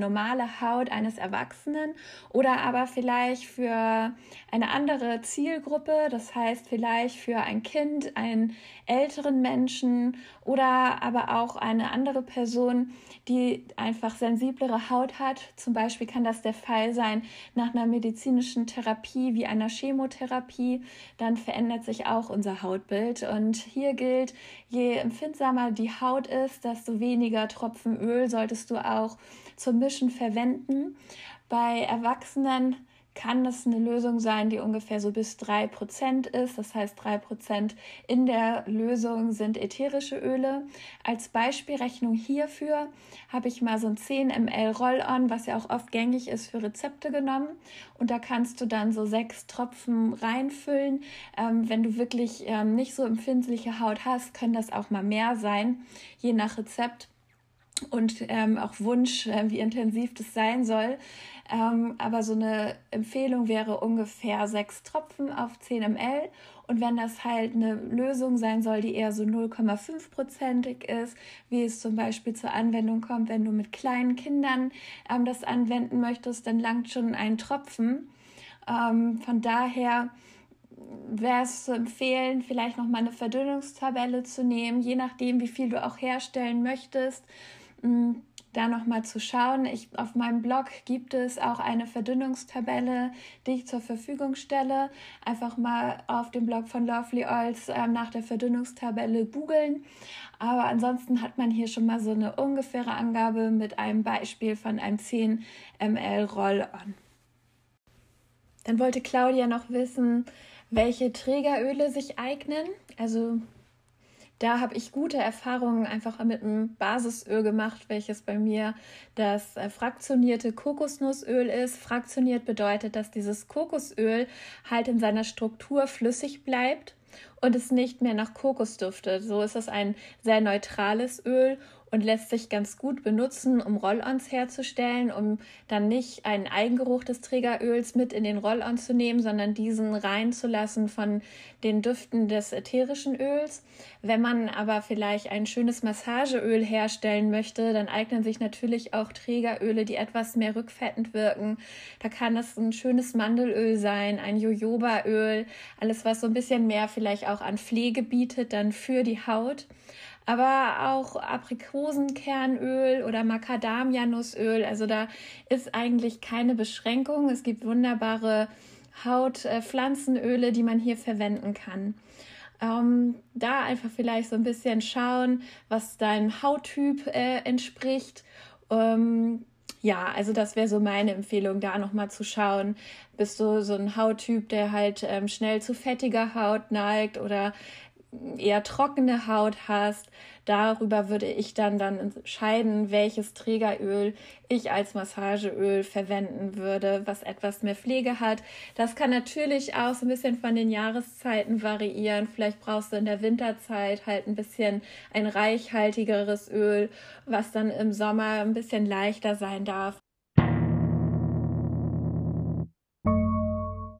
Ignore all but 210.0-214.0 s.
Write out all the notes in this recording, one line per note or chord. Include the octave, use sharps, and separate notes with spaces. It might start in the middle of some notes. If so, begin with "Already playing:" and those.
E2 A#2 D#3 E3
G#1 F#2 A3 D#5 C#6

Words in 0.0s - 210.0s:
normale Haut eines Erwachsenen oder aber vielleicht für eine andere Zielgruppe, das heißt vielleicht für ein Kind, einen älteren Menschen oder aber auch eine andere Person, die einfach sensiblere Haut hat. Zum Beispiel kann das der Fall sein nach einer medizinischen Therapie wie einer Chemotherapie. Dann verändert sich auch unser Hautbild. Und hier gilt, je empfindsamer die Haut ist, desto weniger Tropfen Öl solltest du auch zum Mischen verwenden. Bei Erwachsenen kann das eine Lösung sein, die ungefähr so bis drei Prozent ist. Das heißt, drei Prozent in der Lösung sind ätherische Öle. Als Beispielrechnung hierfür habe ich mal so ein 10 ml Roll-On, was ja auch oft gängig ist für Rezepte genommen. Und da kannst du dann so sechs Tropfen reinfüllen. Ähm, wenn du wirklich ähm, nicht so empfindliche Haut hast, können das auch mal mehr sein, je nach Rezept und ähm, auch Wunsch, äh, wie intensiv das sein soll. Ähm, aber so eine Empfehlung wäre ungefähr sechs Tropfen auf 10 ml. Und wenn das halt eine Lösung sein soll, die eher so 0,5-prozentig ist, wie es zum Beispiel zur Anwendung kommt, wenn du mit kleinen Kindern ähm, das anwenden möchtest, dann langt schon ein Tropfen. Ähm, von daher wäre es zu empfehlen, vielleicht noch mal eine Verdünnungstabelle zu nehmen, je nachdem, wie viel du auch herstellen möchtest da nochmal zu schauen. Ich, auf meinem Blog gibt es auch eine Verdünnungstabelle, die ich zur Verfügung stelle. Einfach mal auf dem Blog von Lovely Oils äh, nach der Verdünnungstabelle googeln. Aber ansonsten hat man hier schon mal so eine ungefähre Angabe mit einem Beispiel von einem 10 ml Roll-On. Dann wollte Claudia noch wissen, welche Trägeröle sich eignen. Also da habe ich gute Erfahrungen einfach mit einem Basisöl gemacht, welches bei mir das äh, fraktionierte Kokosnussöl ist. Fraktioniert bedeutet, dass dieses Kokosöl halt in seiner Struktur flüssig bleibt und es nicht mehr nach Kokos duftet. So ist es ein sehr neutrales Öl und lässt sich ganz gut benutzen, um Roll-ons herzustellen, um dann nicht einen Eigengeruch des Trägeröls mit in den Roll-on zu nehmen, sondern diesen reinzulassen von den Düften des ätherischen Öls. Wenn man aber vielleicht ein schönes Massageöl herstellen möchte, dann eignen sich natürlich auch Trägeröle, die etwas mehr rückfettend wirken. Da kann es ein schönes Mandelöl sein, ein Jojobaöl, alles was so ein bisschen mehr vielleicht auch an Pflege bietet dann für die Haut aber auch Aprikosenkernöl oder Macadamianussöl. Also da ist eigentlich keine Beschränkung. Es gibt wunderbare Hautpflanzenöle, die man hier verwenden kann. Ähm, da einfach vielleicht so ein bisschen schauen, was deinem Hauttyp äh, entspricht. Ähm, ja, also das wäre so meine Empfehlung, da nochmal zu schauen. Bist du so ein Hauttyp, der halt ähm, schnell zu fettiger Haut neigt oder eher trockene Haut hast, darüber würde ich dann dann entscheiden, welches Trägeröl ich als Massageöl verwenden würde, was etwas mehr Pflege hat. Das kann natürlich auch so ein bisschen von den Jahreszeiten variieren. Vielleicht brauchst du in der Winterzeit halt ein bisschen ein reichhaltigeres Öl, was dann im Sommer ein bisschen leichter sein darf.